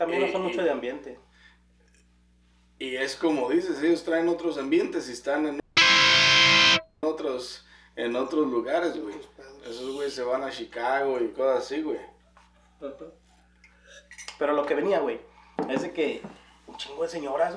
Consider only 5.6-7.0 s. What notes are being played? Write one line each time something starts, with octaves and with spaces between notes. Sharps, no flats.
E4 C5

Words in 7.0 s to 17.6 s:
otros, en otros lugares, güey. Esos güey se van a Chicago y cosas así, güey. Pero lo que venía, güey, es de que un chingo de señoras,